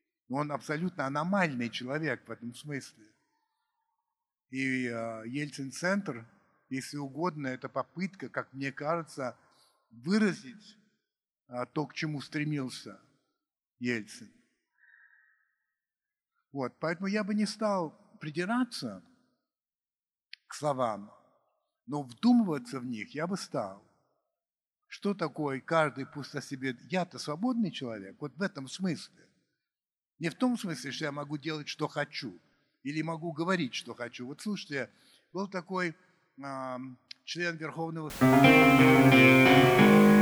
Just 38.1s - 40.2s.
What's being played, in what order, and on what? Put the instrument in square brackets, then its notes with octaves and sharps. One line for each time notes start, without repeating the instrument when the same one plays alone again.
[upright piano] C3
C#3
[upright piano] D#3 [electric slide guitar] C4
[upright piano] C#3
[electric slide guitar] C3 [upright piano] D#3
[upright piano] C#3
[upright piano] A#2 [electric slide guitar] C4
[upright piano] C#3 [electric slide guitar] F#4
[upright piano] C3
[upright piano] D#3 [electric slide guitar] G#3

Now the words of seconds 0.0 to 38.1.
но он абсолютно аномальный человек в этом смысле. И Ельцин-центр, если угодно, это попытка, как мне кажется, выразить то, к чему стремился– Ельцин. Вот, поэтому я бы не стал придираться к словам, но вдумываться в них я бы стал. Что такое каждый пусть о себе... Я-то свободный человек, вот в этом смысле. Не в том смысле, что я могу делать, что хочу, или могу говорить, что хочу. Вот слушайте, был такой э, член Верховного